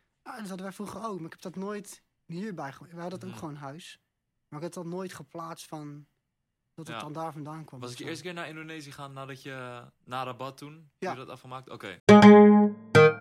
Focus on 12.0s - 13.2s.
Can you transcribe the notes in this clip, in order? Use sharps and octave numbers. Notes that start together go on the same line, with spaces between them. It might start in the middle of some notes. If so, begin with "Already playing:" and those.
G#3
G#3
D#3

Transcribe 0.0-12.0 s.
ah, dat hadden wij vroeger ook, maar ik heb dat nooit hierbij, we hadden dat Mhm. ook gewoon huis. Maar ik had dat nooit geplaatst van, dat het Ja. dan daar vandaan kwam. was ik je eerste keer naar Indonesië gaan nadat je... Na Rabat toen? Ja. Heb je dat afgemaakt? Oké.